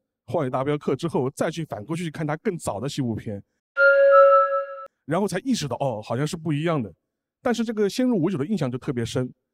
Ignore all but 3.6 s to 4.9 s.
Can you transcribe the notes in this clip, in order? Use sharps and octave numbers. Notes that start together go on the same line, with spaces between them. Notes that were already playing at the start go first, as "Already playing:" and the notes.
C#5 F6
E6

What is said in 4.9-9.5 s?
然后才意识到哦，好像是不一样的。但是这个先入为主的印象就特别深。